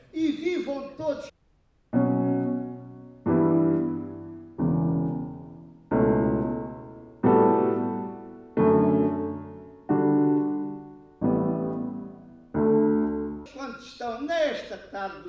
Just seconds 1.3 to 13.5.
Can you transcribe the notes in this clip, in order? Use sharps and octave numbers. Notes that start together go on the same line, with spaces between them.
B2 F#3 C#4
G2 E3 G3 B3 E4
E1 E2 C#3 E3
C#2 B2 A3 C#4 E4
A2 G3 B3 F#4 A4
F#2 D3 A3
D3 G3 D4 F#4
A1 A2 G3 B3 E4
D2 D3 A3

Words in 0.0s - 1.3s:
e vivam todos